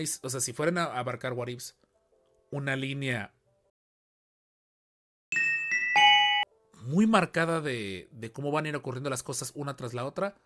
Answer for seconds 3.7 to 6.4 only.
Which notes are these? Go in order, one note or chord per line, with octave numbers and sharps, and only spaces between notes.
A#6 E7
B6
G#5 C#7 F#7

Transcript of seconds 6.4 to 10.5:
muy marcada de, de cómo van a ir ocurriendo las cosas una tras la otra?